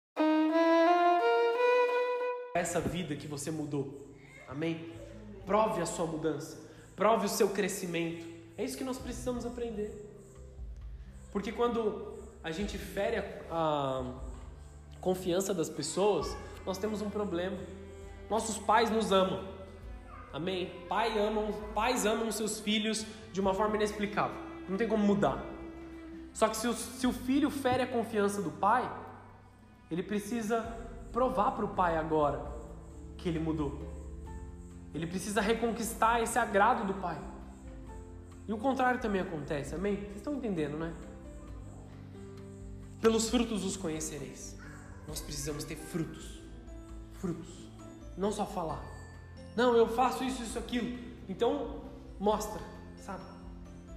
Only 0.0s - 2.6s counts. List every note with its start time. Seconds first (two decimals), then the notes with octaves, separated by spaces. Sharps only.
0.17 D#4
0.52 E4
0.87 F4
1.22 A#4
1.57 B4
1.92 B4